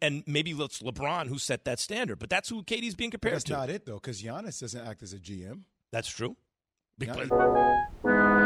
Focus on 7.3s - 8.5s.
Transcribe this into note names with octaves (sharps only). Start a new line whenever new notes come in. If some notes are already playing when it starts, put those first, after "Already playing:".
Already playing: C#2 B2 B3
F#5
G#5
G#2 E3 G#3 B3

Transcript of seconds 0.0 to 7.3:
and maybe it's LeBron who set that standard, but that's who Katie's being compared That's to. That's not it though, because Giannis doesn't act as a GM. That's true. Gian-